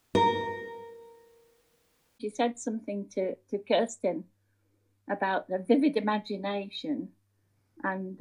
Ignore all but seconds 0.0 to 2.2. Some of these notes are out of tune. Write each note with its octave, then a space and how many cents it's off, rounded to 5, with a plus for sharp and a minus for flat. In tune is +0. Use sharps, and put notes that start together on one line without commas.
A#4 -10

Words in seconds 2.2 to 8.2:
she said something to, to Kirsten about the vivid imagination and